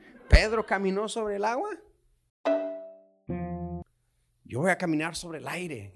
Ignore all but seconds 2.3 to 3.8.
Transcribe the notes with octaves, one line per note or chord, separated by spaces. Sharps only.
G3 D4 E5
E2 F3